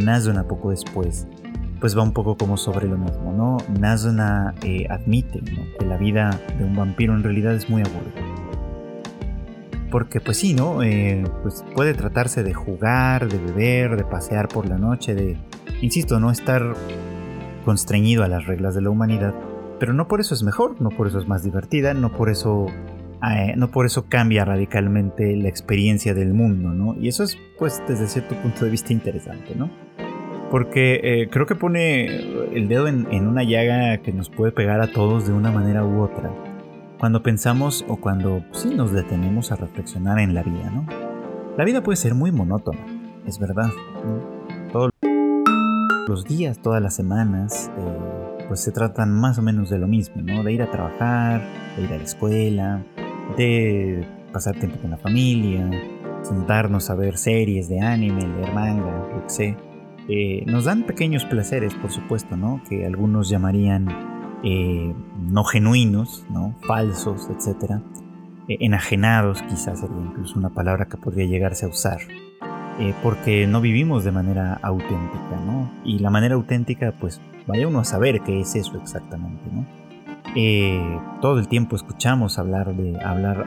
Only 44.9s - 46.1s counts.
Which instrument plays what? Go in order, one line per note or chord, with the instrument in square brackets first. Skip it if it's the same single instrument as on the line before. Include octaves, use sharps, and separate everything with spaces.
[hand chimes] D4 G#4
A3 E6
G#4 F6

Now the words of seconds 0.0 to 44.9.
Nazuna poco después, pues va un poco como sobre lo mismo, ¿no? Nazuna eh, admite que la vida de un vampiro en realidad es muy aburrida. Porque pues sí, ¿no? Eh, pues puede tratarse de jugar, de beber, de pasear por la noche, de, insisto, no estar constreñido a las reglas de la humanidad. Pero no por eso es mejor, no por eso es más divertida, no por eso eh, no por eso cambia radicalmente la experiencia del mundo, ¿no? Y eso es, pues, desde cierto punto de vista interesante, ¿no? Porque eh, creo que pone el dedo en, una llaga que nos puede pegar a todos de una manera u otra. Cuando pensamos o cuando sí nos detenemos a reflexionar en la vida, ¿no? La vida puede ser muy monótona, es verdad. Todos